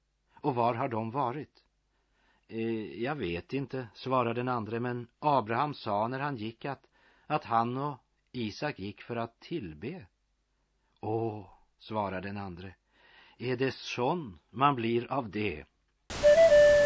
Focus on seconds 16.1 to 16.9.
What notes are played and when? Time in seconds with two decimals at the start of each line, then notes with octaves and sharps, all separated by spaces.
16.23 D5
16.36 E5
16.50 D5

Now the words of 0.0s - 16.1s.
Och var har de varit? Eh, jag vet inte, svarade den andre, men Abraham sa när han gick att, att han och Isak gick för att tillbe. Åh, svarar den andre, är det sån man blir av det?